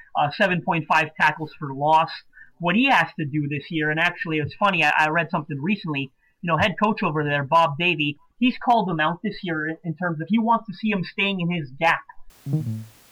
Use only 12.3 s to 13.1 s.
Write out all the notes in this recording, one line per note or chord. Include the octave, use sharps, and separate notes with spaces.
C#3
D#3
A#2
A2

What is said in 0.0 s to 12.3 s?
uh, 7.5 tackles for loss. What he has to do this year, and actually it's funny, I, I read something recently. You know, head coach over there, Bob Davie, he's called him out this year in terms of he wants to see him staying in his gap